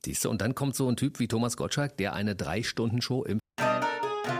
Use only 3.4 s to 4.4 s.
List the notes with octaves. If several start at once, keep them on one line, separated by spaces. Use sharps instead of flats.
B2 G3 D4 D#5
D4 A4 A#4
G#4
B2 D3 F4